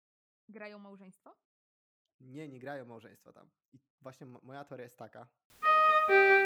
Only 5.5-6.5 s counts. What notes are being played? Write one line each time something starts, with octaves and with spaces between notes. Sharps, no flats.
D#5
G4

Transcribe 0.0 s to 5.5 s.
Grają małżeństwo? Nie, nie grają małżeństwa tam. I właśnie mo- moja teoria jest taka,